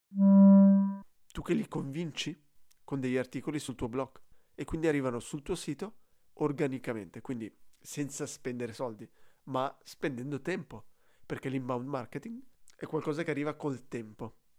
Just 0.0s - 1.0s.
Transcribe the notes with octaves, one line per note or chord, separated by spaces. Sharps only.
G3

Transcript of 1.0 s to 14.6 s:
tu che li convinci con degli articoli sul tuo blog e quindi arrivano sul tuo sito organicamente, quindi senza spendere soldi, ma spendendo tempo, perché l'inbound marketing è qualcosa che arriva col tempo.